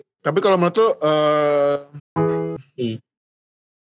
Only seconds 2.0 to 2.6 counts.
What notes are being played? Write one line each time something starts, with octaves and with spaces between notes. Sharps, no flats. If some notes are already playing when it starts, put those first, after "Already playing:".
E3 G#4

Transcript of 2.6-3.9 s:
Hmm.